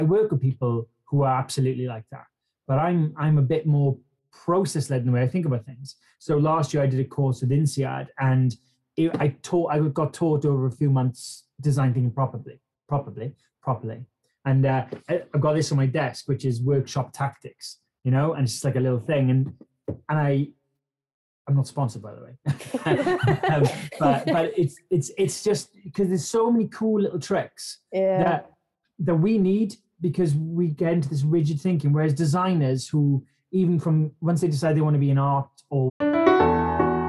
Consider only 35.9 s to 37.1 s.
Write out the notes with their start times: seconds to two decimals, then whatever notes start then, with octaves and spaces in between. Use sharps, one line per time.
36.00 D4
36.13 E4
36.26 F#4
36.40 E2 A4
36.79 E2 F#4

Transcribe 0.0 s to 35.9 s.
I work with people who are absolutely like that, but I'm I'm a bit more process led in the way I think about things. So last year I did a course with INSEAD and it, I taught I got taught over a few months design thinking properly, properly, properly. And uh, I've got this on my desk, which is workshop tactics, you know, and it's just like a little thing. And and I I'm not sponsored by the way, um, but but it's it's it's just because there's so many cool little tricks Yeah. that that we need because we get into this rigid thinking. Whereas designers who even from once they decide they want to be in art or